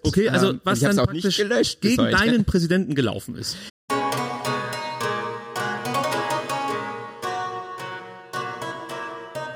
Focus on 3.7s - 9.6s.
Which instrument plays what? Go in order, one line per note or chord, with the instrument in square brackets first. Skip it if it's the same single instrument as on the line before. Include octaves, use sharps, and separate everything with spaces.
[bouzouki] B2 G#3 C#4
A#3
B3
B2 G#3 D#4
D#4
A#2 G#3
A#2 G#3 F#4
B3
C#4
D#4
A#2 G#3 E4
D#4
C#4
A#2 G#3
A#2 F#3 F#4
A#2 F#3
A#2 F#3 F#4
E4
A#2 F#3 E4
D#4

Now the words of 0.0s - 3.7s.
Okay, also Ähm, was dann auch nicht gelöscht gegen deinen Präsidenten gelaufen ist.